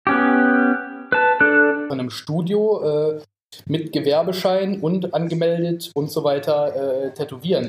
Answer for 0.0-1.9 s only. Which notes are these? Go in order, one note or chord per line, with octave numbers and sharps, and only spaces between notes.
B3 C#4 G4
B4 A5
D4 A4 F#6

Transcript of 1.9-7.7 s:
in einem Studio äh, mit Gewerbeschein und angemeldet und so weiter äh, tätowieren.